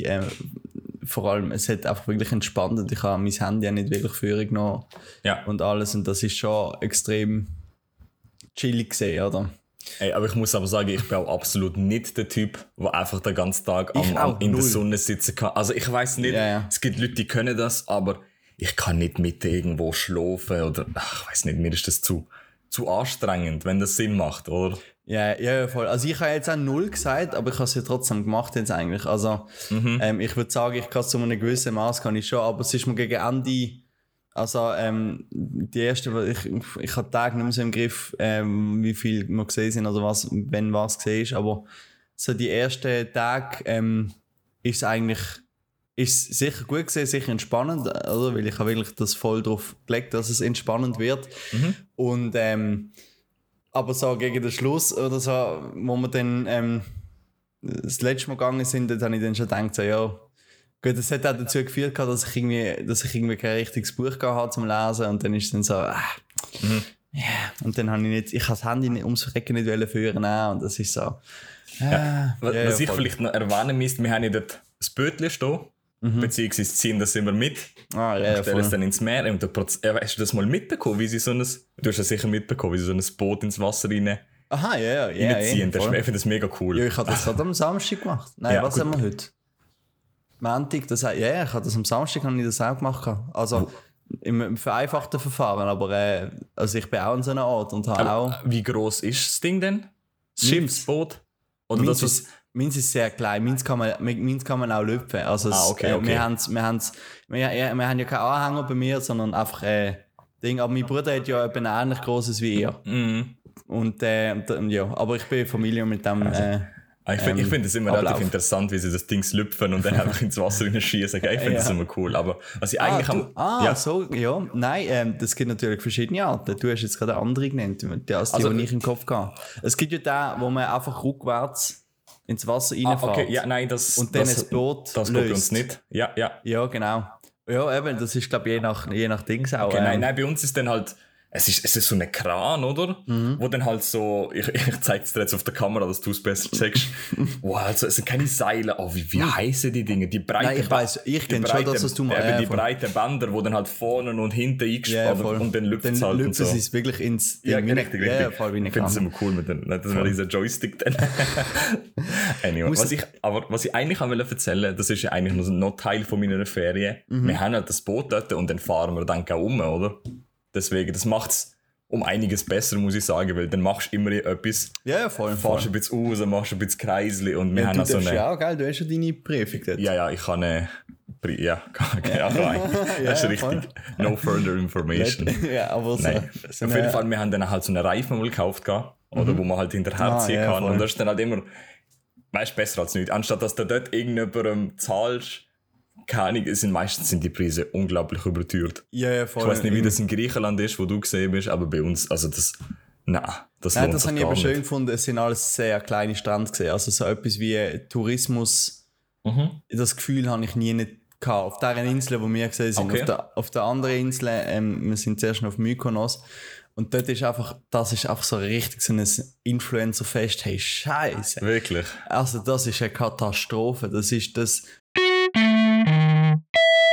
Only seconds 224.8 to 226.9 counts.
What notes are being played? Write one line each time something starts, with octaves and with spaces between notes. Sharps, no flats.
F#4
A3
D#3
E5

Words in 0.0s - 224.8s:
Äh, vor allem, es hat einfach wirklich entspannt. Ich habe mein Handy auch nicht wirklich Führung genommen Ja. und alles. Und das ist schon extrem chillig gesehen, oder? Ey, aber ich muss aber sagen, ich bin auch absolut nicht der Typ, der einfach den ganzen Tag am, am, in der null. Sonne sitzen kann. Also ich weiß nicht, ja. es gibt Leute, die können das, aber ich kann nicht mit irgendwo schlafen oder, ach, ich weiß nicht, mir ist das zu, zu anstrengend, wenn das Sinn macht, oder? Ja, ja, ja, voll. Also ich habe jetzt auch null gesagt, aber ich habe es ja trotzdem gemacht jetzt eigentlich. Also Mhm. ähm, ich würde sagen, ich kann es zu einem gewissen Maß kann ich schon, aber es ist mir gegen Ende, Also, ähm, die erste, ich, ich habe Tag nicht mehr so im Griff, ähm, wie viel wir gesehen sind oder was, wenn was gesehen ist, aber so die ersten Tage, ähm, ist eigentlich, ist sicher gut gesehen, sicher entspannend, oder? Weil ich habe wirklich das voll drauf gelegt, dass es entspannend wird. Und, ähm, aber so gegen den Schluss oder so, wo wir dann, ähm, das letzte Mal gegangen sind, dort habe ich dann schon gedacht, so, ja, gut, das hat auch dazu geführt, dass ich irgendwie, dass ich irgendwie kein richtiges Buch gehabt habe zum Lesen und dann ist es dann so, ah, ja. Und dann habe ich nicht, ich habe das Handy nicht, ums Verrecken nicht führen auch, und das ist so, ah, Was, ja, was ich voll. vielleicht noch erwähnen müsste, wir haben ja dort das Bötchen stehen, beziehungsweise ziehen das immer mit. ah, Mhm. ja, ja, stellen es dann ins Meer. Und der Proz äh, hast du das mal mitbekommen, wie sie so ein, du hast das sicher mitbekommen, wie sie so ein Boot ins Wasser rein, Aha, ja, ja, ja, reinziehen. ja, das ich finde das mega cool. Ja, ich habe das gerade am Samstag gemacht. Nein, Ja, was gut. haben wir heute? Montag, das, ja, ich habe das am Samstag habe ich das auch gemacht. Also im, vereinfachten Verfahren, aber äh, also ich bin auch an so einer Art und habe auch. Äh, wie groß ist das Ding denn? Das Meins. Schiff, das Boot? Oder Meins das, ist, meins ist sehr klein, meins kann man, meins kann man auch lüpfen. Also Ah, okay, äh, okay. Wir, haben's, wir, haben's, wir, ja, wir haben ja keinen Anhänger bei mir, sondern einfach äh, Ding. Aber mein Bruder hat ja ein ähnlich großes wie ihr. Mhm. Und äh, ja, aber ich bin Familie mit dem. Äh, Ah, ich finde ähm, find das immer Ablauf. relativ interessant, wie sie das Ding lüpfen und dann einfach ins Wasser schießen. Ich finde das Ja. immer cool. Aber was ich Ah, eigentlich du, am, ah ja, so, ja. Nein, ähm, das gibt natürlich verschiedene Arten. Du hast jetzt gerade andere genannt, die, als die, Also- die ich im Kopf hatte. Es gibt ja den, wo man einfach rückwärts ins Wasser ah, reinfährt. okay, ja, nein, das, Und dann das, das Boot das geht bei löst. uns nicht. Ja, ja. Ja, genau. Ja, eben, das ist, glaube ich, je nach, je nach Dings auch. Okay, nein, ähm, nein, bei uns ist dann halt, es ist, es ist so ein Kran, oder? Mhm. Wo dann halt so, ich, ich zeig's dir jetzt auf der Kamera, dass du es besser checkst. wow, also, es sind keine Seile, oh, wie, wie heißen die Dinge? Die breiten Nein, ich weiss, ich die kenn schon das, was du meinst. Eben, Ja, die voll. breiten Bänder, wo dann halt vorne und hinten ja, eingespannt voll. und dann lüpft es dann halt lüpft so. es wirklich ins Ja, Ding. richtig, Ja, richtig. voll wie ich finde es immer cool mit dem, das war dieser Joystick dann. anyway, Muss- was ich, aber was ich eigentlich auch wollte erzählen, das ist ja eigentlich noch, noch Teil von meiner Ferien. Mhm. Wir haben halt das Boot dort und dann fahren wir dann auch um, oder? Deswegen, das macht's um einiges besser, muss ich sagen, weil dann machst du immer etwas, Ja, ja, voll. fahrst ein bisschen raus, machst ein bisschen Kreisli und wir Ja, haben du so eine, ja auch, gell? Du hast ja deine Prüfung dort. ja, ja, ich kann eine, ja, ja, kann ich. das ist Ja, richtig. voll. No further information. ja, aber so. Nein. so Auf eine- jeden Fall, wir haben dann halt so einen Reifen mal gekauft, gehabt, oder, wo man halt hinterher Ah, ziehen ja, kann. voll. Und das ist dann halt immer, weißt besser als nichts. Anstatt dass du dort irgendjemandem zahlst, keine Ahnung, es sind meistens sind die Preise unglaublich überteuert. Ja, ja, voll. Ich weiß nicht, wie das in Griechenland ist, wo du gesehen bist, aber bei uns, also das, nein, das Nein, das habe ich aber schön gefunden. Es sind alles sehr kleine Strände gesehen. Also so etwas wie Tourismus. Mhm. Das Gefühl habe ich nie nicht gehabt. Auf der Insel, wo wir gesehen sind. Okay. Auf, der, auf der anderen Insel, ähm, wir sind zuerst noch auf Mykonos. Und dort ist einfach, das ist einfach so richtig so ein Influencer-Fest. Hey, Scheiße. Wirklich. Also, das ist eine Katastrophe. Das ist das